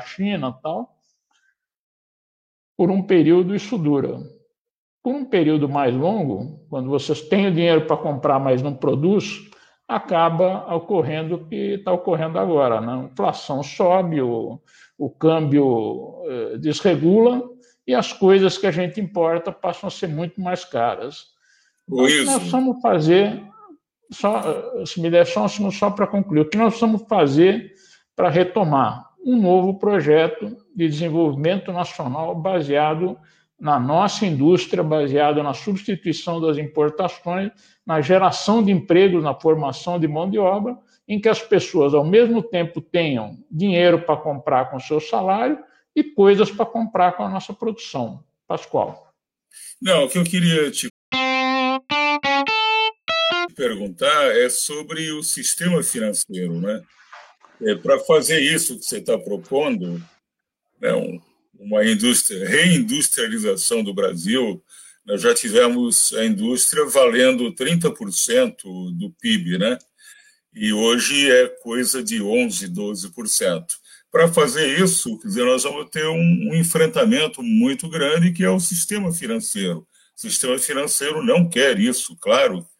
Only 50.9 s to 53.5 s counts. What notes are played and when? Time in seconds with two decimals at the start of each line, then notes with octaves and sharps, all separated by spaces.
51.13 C4
51.91 D4
52.25 C#4
52.48 A4
53.09 E5
53.32 F4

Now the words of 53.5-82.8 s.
perguntar é sobre o sistema financeiro. Né? É, para fazer isso que você está propondo, né, um, uma indústria, reindustrialização do Brasil, nós já tivemos a indústria valendo 30% do PIB, né? e hoje é coisa de 11%, 12%. Para fazer isso, quer dizer, nós vamos ter um, um enfrentamento muito grande que é o sistema financeiro. O sistema financeiro não quer isso, claro,